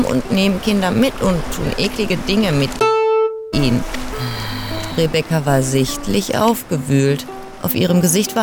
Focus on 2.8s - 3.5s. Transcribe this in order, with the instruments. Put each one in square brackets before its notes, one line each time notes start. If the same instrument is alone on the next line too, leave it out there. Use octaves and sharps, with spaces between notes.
[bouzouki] A4